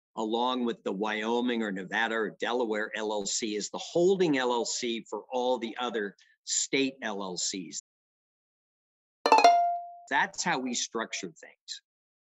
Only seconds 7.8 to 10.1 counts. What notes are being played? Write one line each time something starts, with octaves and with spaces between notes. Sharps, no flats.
D5
A5
G#5
F5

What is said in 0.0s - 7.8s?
along with the Wyoming or Nevada or Delaware LLC is the holding LLC for all the other state LLCs.